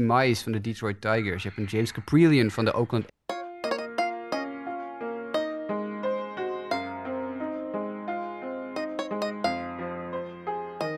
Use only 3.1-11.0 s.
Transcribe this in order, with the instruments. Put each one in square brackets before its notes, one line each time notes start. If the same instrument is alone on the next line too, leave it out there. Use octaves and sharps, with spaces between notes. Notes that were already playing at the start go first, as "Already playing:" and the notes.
[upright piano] F4 [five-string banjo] C#5
[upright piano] A#3 [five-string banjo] D#5
[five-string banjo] C#5
D#5
[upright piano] F4 [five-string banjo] F5
[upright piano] C#4 [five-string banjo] D#5
[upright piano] F4
A#3
[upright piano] D#4 [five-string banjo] D#5
[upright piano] G#3
C5
F#4
[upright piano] F#2 [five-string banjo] F5
[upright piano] C4
D#4
G#3
F4
C4
[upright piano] D#4 [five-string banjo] D#5
[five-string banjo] C#5
[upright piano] G#3
[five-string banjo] D#5
[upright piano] F2 [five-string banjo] F5
[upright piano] F3
C5
G#4
[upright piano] D#3 [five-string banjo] D#5